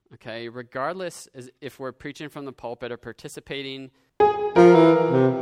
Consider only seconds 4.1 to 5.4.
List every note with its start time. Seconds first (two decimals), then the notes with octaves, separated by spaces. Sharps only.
4.20 G#4
4.56 F3 A#4
4.75 E3
5.11 C3